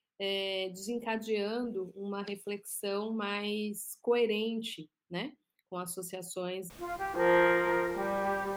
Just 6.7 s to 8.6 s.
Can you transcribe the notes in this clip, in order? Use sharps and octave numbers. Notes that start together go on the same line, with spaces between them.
F4
G4
F3 A#4
G3 G4
G4